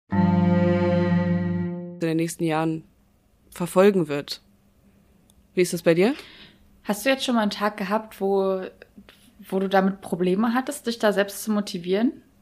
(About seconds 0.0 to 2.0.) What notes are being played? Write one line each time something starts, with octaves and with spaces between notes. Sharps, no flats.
G2 F3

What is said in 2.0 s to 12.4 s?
in den nächsten Jahren verfolgen wird. Wie ist das bei dir? Hast du jetzt schon mal einen Tag gehabt, wo, wo du damit Probleme hattest, dich da selbst zu motivieren?